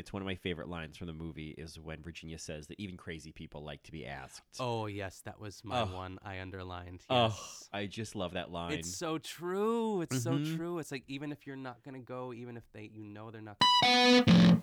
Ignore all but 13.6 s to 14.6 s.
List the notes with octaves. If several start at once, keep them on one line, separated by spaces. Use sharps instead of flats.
B5
B3 F#5
A2 F3